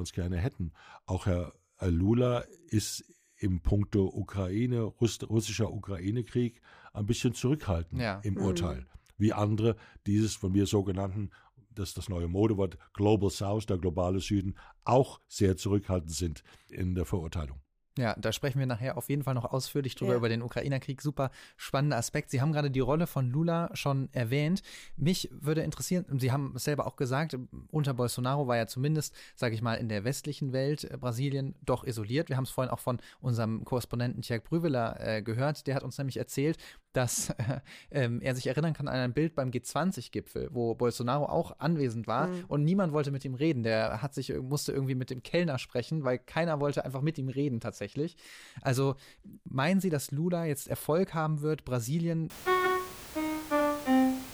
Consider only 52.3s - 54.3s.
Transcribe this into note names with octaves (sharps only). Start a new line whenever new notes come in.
F#4
D#4
D4
C4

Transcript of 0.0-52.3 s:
uns gerne hätten. Auch Herr Lula ist im Punkto Ukraine, russischer Ukraine-Krieg ein bisschen zurückhaltend ja. im mhm. Urteil. Wie andere dieses von mir sogenannten, das ist das neue Modewort, Global South, der globale Süden, auch sehr zurückhaltend sind in der Verurteilung. Ja, da sprechen wir nachher auf jeden Fall noch ausführlich drüber, ja. über den Ukrainer-Krieg. Super spannender Aspekt. Sie haben gerade die Rolle von Lula schon erwähnt. Mich würde interessieren, Sie haben es selber auch gesagt, unter Bolsonaro war ja zumindest, sage ich mal, in der westlichen Welt äh, Brasilien doch isoliert. Wir haben es vorhin auch von unserem Korrespondenten Tjerk Brüveler äh, gehört. Der hat uns nämlich erzählt, dass äh, ähm, er sich erinnern kann an ein Bild beim G20-Gipfel, wo Bolsonaro auch anwesend war mhm. und niemand wollte mit ihm reden. Der hat sich musste irgendwie mit dem Kellner sprechen, weil keiner wollte einfach mit ihm reden tatsächlich. Also meinen Sie, dass Lula jetzt Erfolg haben wird, Brasilien